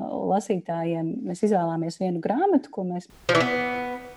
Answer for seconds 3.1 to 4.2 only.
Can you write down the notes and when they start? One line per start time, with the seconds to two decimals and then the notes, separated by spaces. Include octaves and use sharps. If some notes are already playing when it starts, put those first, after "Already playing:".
3.29 F3
3.35 E3
3.40 B3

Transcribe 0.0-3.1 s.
lasītājiem, mēs izvēlamies vienu grāmatu, ko mēs